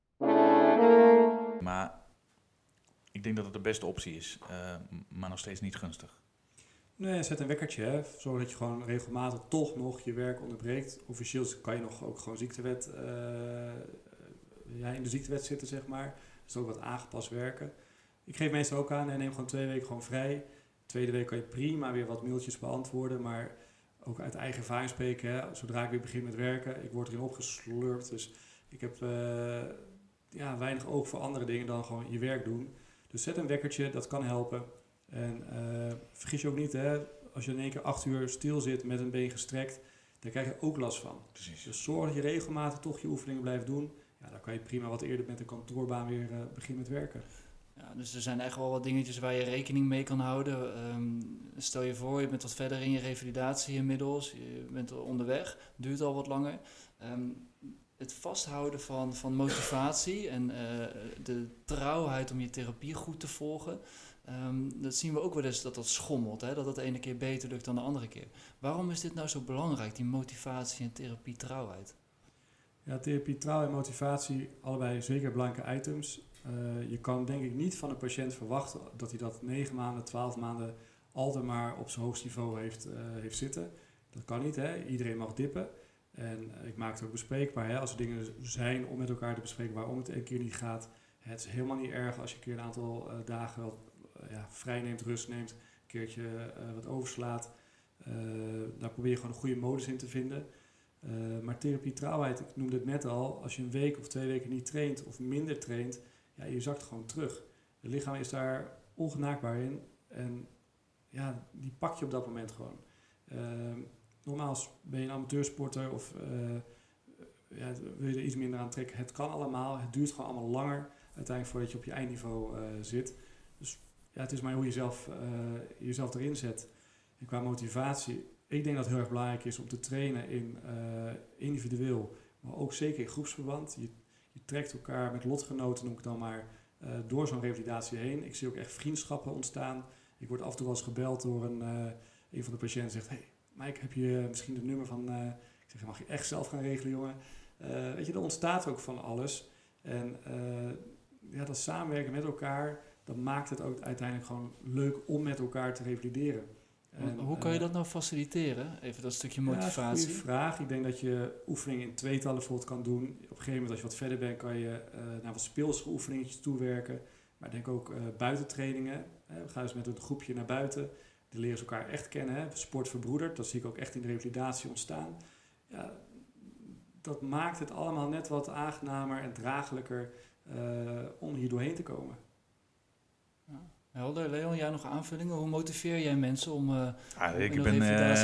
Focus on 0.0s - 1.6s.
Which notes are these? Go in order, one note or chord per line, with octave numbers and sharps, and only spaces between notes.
C#3 A3 D4 E4 G#4
A3 A#3